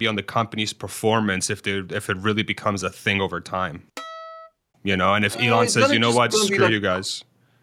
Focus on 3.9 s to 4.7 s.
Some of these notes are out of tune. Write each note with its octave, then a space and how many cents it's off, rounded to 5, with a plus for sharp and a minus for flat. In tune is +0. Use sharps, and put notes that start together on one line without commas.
E5 -25